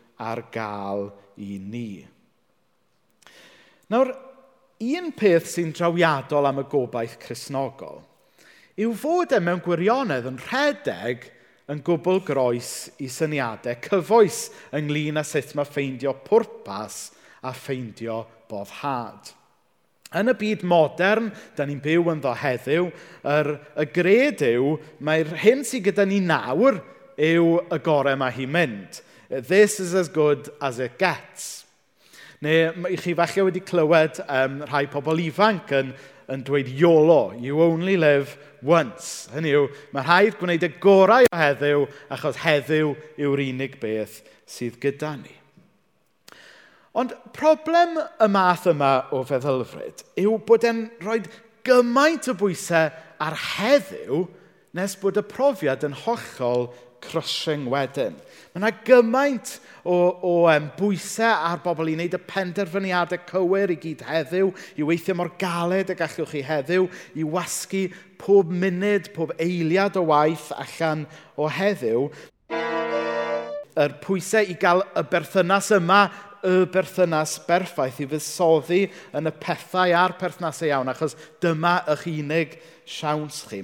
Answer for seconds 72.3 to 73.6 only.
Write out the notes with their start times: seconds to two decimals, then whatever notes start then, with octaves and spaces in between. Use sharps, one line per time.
72.51 E3 A#3 E4 B5
72.90 D5